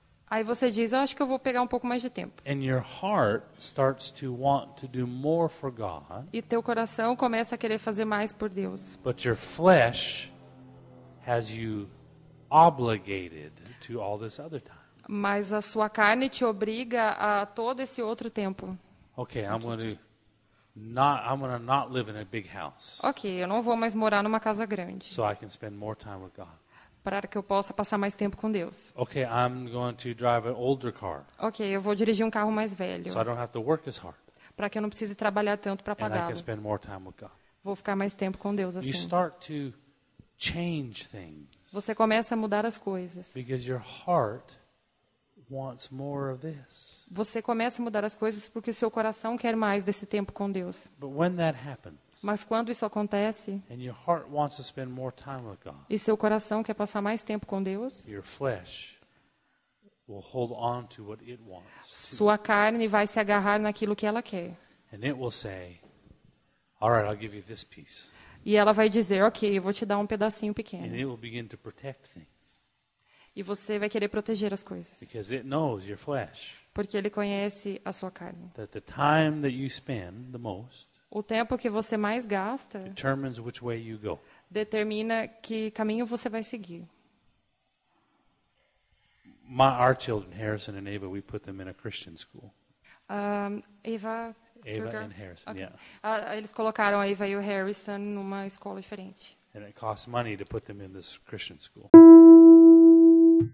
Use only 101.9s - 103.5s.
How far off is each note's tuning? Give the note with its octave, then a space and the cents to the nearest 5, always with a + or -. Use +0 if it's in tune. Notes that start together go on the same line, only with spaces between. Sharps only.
E4 +0